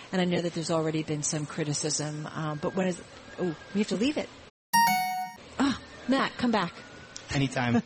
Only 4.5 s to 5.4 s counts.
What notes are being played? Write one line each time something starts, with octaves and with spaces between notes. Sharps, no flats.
A#5
F#5